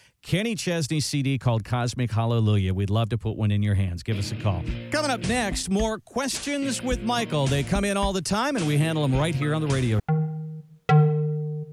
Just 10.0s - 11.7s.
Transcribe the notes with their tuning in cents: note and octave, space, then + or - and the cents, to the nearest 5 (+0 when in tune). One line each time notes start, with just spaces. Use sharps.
D#3 +10
D#3 -45